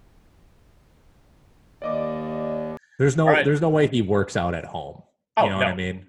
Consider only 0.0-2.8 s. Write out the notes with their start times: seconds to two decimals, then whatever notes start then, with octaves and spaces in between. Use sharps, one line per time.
1.82 D#2 D5 D#5 D6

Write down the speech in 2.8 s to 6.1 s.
There's no right. there's no way he works out at home. Oh, you know no. what I mean?